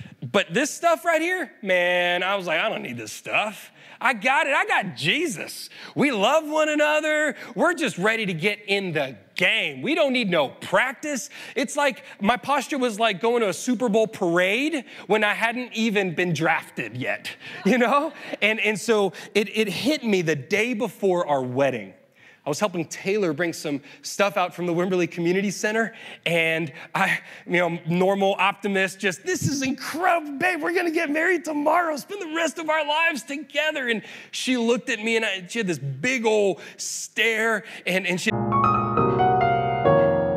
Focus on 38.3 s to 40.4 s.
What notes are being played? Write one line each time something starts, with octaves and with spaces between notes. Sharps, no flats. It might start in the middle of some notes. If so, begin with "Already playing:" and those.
Already playing: C2 A#2 G#3
C#6
D#6
D#6
C2 C3 F#3 A#3 D#6
F#5
F5
F2 D#3 A#3 C#5